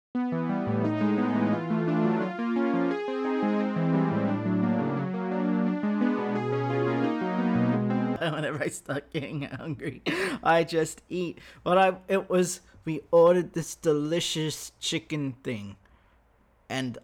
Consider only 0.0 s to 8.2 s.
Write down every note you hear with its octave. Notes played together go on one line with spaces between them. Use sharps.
B3
E3
G3
A2
D#4
G#3
B3
E3
F4
A3
D4
F#3
F4
A#3
C#4
F3
G#4
C4
D#4
G#3
C4
E3
G3
A2
D4
F#3
A#3
C#3
F#3
A#3
D4
F#3
D4
G#3
B3
B2
G#4
C#4
F4
A#3
D#4
F#3
B3
B2
G#3
C4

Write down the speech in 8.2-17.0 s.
whenever I start getting hungry, I just eat. But I it was we ordered this delicious chicken thing, and